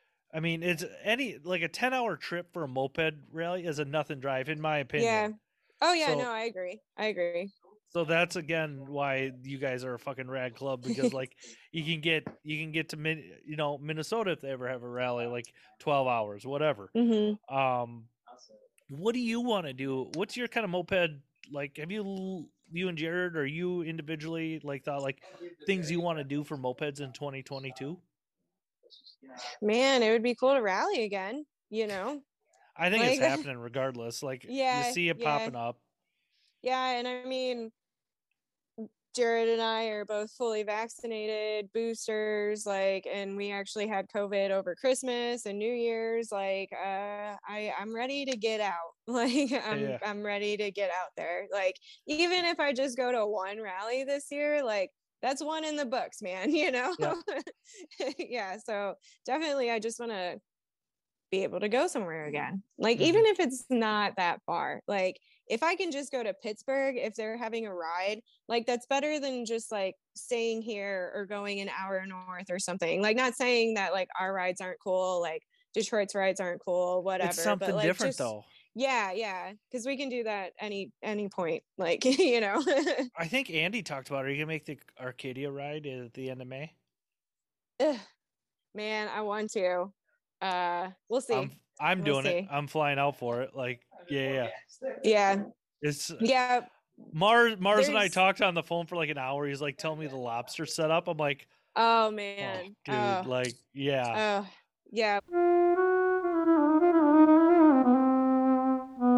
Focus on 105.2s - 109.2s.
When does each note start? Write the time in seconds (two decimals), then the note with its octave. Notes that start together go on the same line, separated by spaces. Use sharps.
105.31 F4
105.76 F#4
106.23 F4
106.34 E4
106.46 E4
106.58 D4
106.69 D#4
106.80 F4
106.92 E4
107.03 D4
107.14 D#4
107.26 D#4
107.38 E4
107.50 F4
107.61 D#4
107.72 C4
107.84 B3
107.95 C4
108.99 B3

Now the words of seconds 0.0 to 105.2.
I mean it's any like a 10 hour trip for a moped rally is a nothing drive in my opinion. Yeah. Oh yeah, So- no, I agree. I agree. So that's again why you guys are a fucking rad club because like you can get you can get to Min, you know Minnesota if they ever have a rally like 12 hours whatever. hmm Um what do you want to do? What's your kind of moped like have you you and Jared or you individually like thought like things you want to do for mopeds in 2022? Man, it would be cool to rally again. You know. I think it's happening regardless. Like Yeah, you see it yeah. popping up. Yeah, and I mean, Jared and I are both fully vaccinated, boosters, like, and we actually had COVID over Christmas and New Year's. Like, uh, I I'm ready to get out. Like, I'm Yeah. I'm ready to get out there. Like, even if I just go to one rally this year, like that's one in the books, man. You know. Yeah. yeah. So definitely, I just want to be able to go somewhere again. Like, Mhm. even if it's not that far, like if I can just go to Pittsburgh if they're having a ride, like that's better than just like staying here or going an hour north or something. Like not saying that like our rides aren't cool, like Detroit's rides aren't cool, whatever. it's something but, like, different just- though. Yeah, yeah, because we can do that any any point. Like you know. I think Andy talked about. Are you gonna make the Acadia ride at the end of May? Ugh, Man, I want to. Uh, we'll see. I'm, I'm We'll doing it. I'm flying out for it. Like, yeah, yeah. yeah, It's yeah. Mars. Mars and I talked on the phone for like an hour. He's like, "Tell me the lobster setup." I'm like, Oh oh, man, dude, Oh. like, yeah, Oh, yeah.